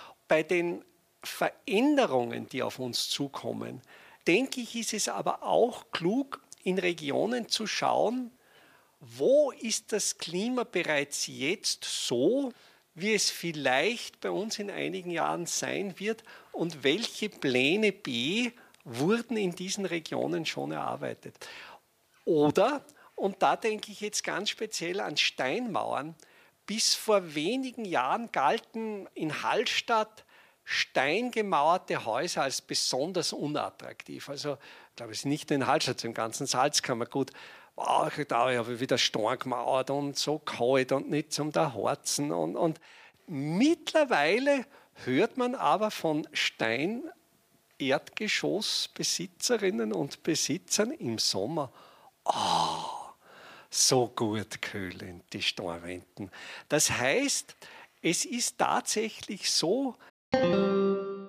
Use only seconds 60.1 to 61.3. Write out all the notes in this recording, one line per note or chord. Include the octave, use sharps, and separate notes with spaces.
C4
F3
G3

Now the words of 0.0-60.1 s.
Bei den Veränderungen, die auf uns zukommen, denke ich, ist es aber auch klug, in Regionen zu schauen, wo ist das Klima bereits jetzt so, wie es vielleicht bei uns in einigen Jahren sein wird und welche Pläne B wurden in diesen Regionen schon erarbeitet. Oder und da denke ich jetzt ganz speziell an Steinmauern. Bis vor wenigen Jahren galten in Hallstatt steingemauerte Häuser als besonders unattraktiv. Also, ich glaube, es ist nicht nur in Hallstatt, im ganzen Salzkammergut. Wow, da habe ich wieder Stein gemauert und so kalt und nicht zum Horzen. Und, und mittlerweile hört man aber von Stein Erdgeschossbesitzerinnen und Besitzern im Sommer, oh, so gut kühlen, die Steinwänden. Das heißt, es ist tatsächlich so,